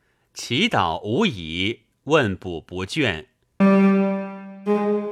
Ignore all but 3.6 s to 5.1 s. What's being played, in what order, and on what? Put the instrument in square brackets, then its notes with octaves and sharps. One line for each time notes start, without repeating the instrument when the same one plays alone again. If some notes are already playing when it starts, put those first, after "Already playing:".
Already playing: [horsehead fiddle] G3
G#3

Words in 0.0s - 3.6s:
祈祷无已，问卜不倦。